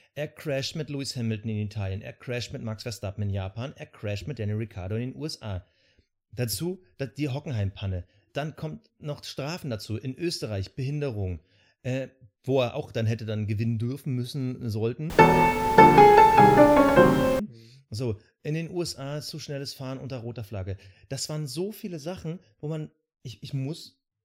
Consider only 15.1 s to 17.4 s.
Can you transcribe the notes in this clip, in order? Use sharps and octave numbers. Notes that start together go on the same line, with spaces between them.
E1 E2 B2 A4 A5
F2 D3 G3 A#3 A4 A5
G#4 G#5
A4 A5
C2 C3 D#3 G3 G#4 G#5
D4 D5
C#4 C#5
C#5
D2 C3 D#3 F#3 C4 C5